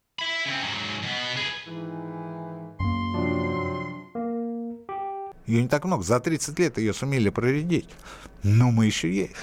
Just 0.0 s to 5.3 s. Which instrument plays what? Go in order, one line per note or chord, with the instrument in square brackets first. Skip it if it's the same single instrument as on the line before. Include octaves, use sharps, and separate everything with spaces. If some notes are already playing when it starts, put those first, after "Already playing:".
[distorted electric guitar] E5 B5
C#3 C4
G#2 F#3
B2 B3
G#4 B4
[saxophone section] G#2 D#3 E3
[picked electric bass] F#2 A#3 [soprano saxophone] C6
[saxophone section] C3 F#3 [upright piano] F3 D4
[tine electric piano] A#3
G4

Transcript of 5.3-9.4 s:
Ее не так много. За 30 лет ее сумели проредить. Но мы еще есть.